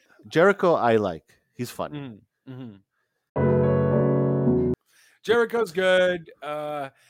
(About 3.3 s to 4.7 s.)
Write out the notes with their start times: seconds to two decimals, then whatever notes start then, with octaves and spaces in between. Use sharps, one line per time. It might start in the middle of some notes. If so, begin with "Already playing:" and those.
3.36 F#2 C#3 F#3 A3 B4
3.63 C#5
3.91 F#2 C#3 F#3 A3 D5
4.45 E2 B2 F#3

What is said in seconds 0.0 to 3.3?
Jericho. I like. He's funny. Mhm, mhm.